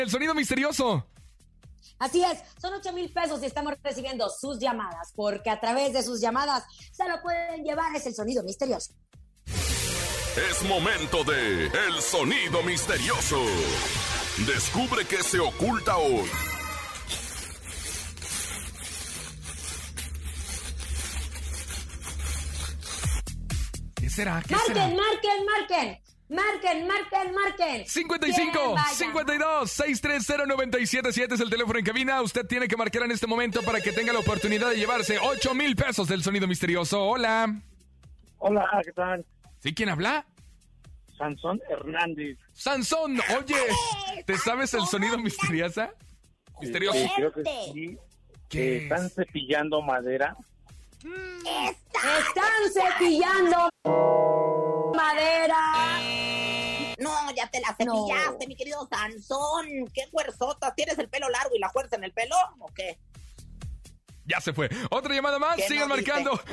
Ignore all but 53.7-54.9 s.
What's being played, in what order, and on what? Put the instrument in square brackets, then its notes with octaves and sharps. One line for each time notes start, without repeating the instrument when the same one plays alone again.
[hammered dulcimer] D#3 E3 F#3 B4